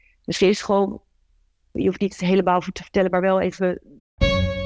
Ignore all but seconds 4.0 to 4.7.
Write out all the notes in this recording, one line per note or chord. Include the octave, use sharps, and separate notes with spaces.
F#2 C#5